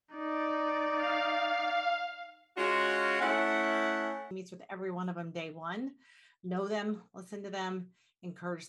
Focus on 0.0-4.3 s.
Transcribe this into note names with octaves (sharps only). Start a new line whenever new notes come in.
D#4 D5
F5
G#3 C#4 F4 F#4
A3 C#4 E4 F#5